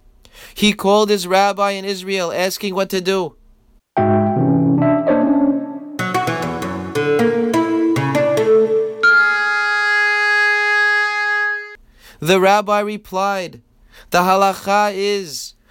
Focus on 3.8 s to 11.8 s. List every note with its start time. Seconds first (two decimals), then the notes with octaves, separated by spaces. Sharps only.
3.97 G#2 G#3 F#4 E5 G5
4.36 C3 E3 C#4
4.78 D4 E5
5.07 A#3 D4 C5 C#5 D#5
5.23 C#4 D4
5.99 F#3
6.14 F#4
6.27 E3
6.42 E2
6.62 F#2
6.95 D3
7.19 A#3
7.54 E4
7.96 C#3
8.15 D4
8.37 A3
9.03 G#4 F6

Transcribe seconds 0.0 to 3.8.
He called his rabbi in Israel asking what to do.